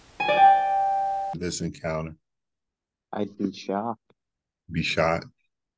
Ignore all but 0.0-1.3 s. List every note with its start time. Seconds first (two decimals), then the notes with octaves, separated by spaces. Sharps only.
0.20 G#5
0.28 D5
0.37 G5